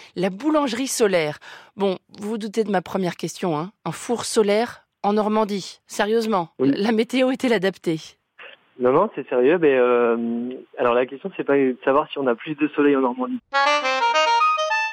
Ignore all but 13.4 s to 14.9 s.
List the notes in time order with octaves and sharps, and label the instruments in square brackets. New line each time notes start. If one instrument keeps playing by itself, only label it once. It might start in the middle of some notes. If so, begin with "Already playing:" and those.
[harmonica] C#4
D4
C4
A#4
D#4
A#4
D#6
D#5
A5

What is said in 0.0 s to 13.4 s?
La boulangerie solaire. Bon, vous vous doutez de ma première question, hein Un four solaire en Normandie. Sérieusement, la météo est-elle adaptée? Non, non, c'est sérieux. Mais euh, alors la question, c'est pas de savoir si on a plus de soleil en Normandie